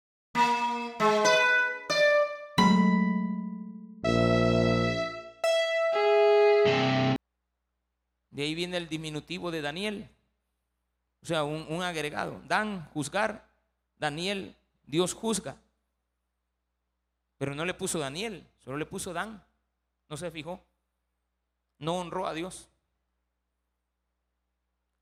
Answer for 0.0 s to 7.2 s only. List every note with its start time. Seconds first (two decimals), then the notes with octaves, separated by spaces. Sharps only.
0.35 A#3
1.00 G#3
1.25 B4
1.90 D5
2.58 F#3 G#3 A3 B5
4.04 A#1 E5
5.44 E5
5.92 G#4
6.65 G2 C3